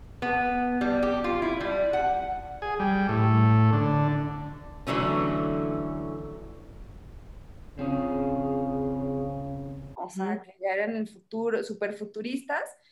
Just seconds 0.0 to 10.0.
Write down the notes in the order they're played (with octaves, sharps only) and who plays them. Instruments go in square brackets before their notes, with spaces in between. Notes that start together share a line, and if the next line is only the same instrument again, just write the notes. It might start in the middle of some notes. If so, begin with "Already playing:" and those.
[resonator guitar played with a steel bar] B3
G3
G4
F4
E4
G3
F#5
[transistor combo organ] G#4
G3
A2
D3
[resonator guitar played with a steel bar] D3 E3 F#3 A3 C#4
[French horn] C#3 [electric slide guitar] C4 F4 G#4